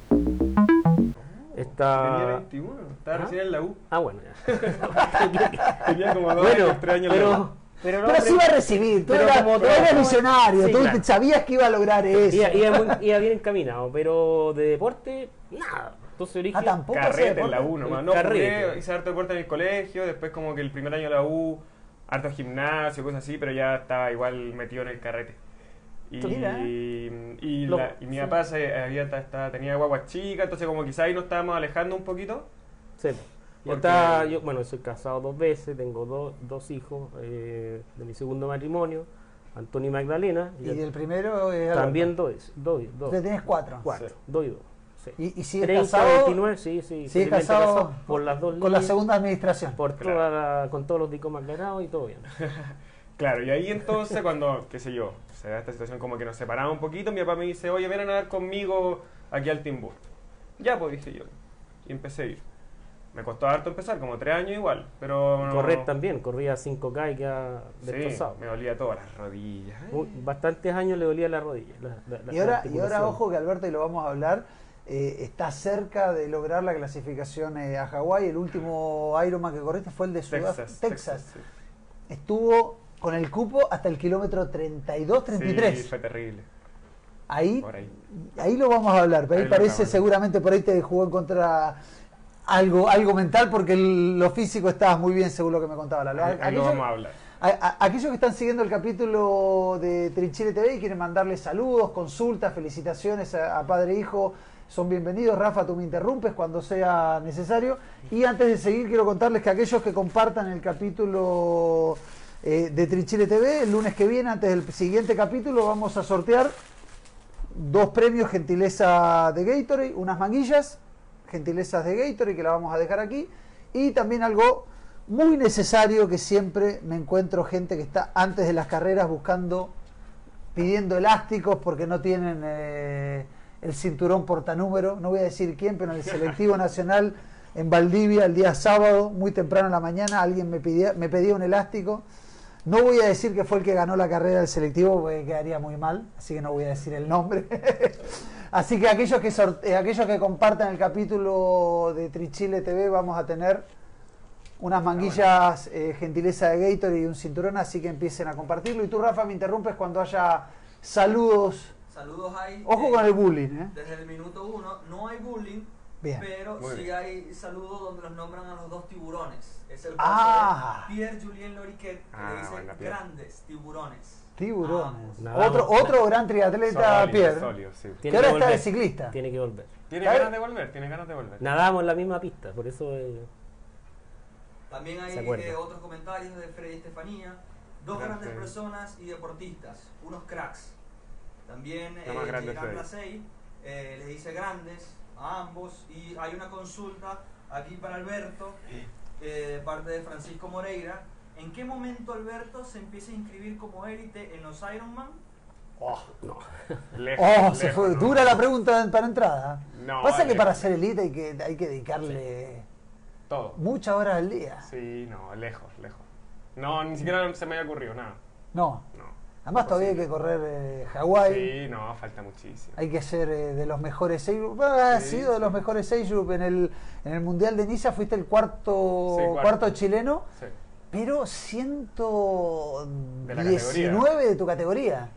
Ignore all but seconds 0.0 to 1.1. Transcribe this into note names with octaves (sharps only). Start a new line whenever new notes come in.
A#1
B1
C2
G#3
E4
E3
F#1